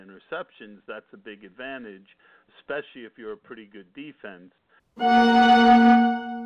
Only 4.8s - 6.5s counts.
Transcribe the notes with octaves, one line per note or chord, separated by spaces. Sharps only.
A#3 F#5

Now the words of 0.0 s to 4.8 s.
interceptions, that's a big advantage, especially if you're a pretty good defense.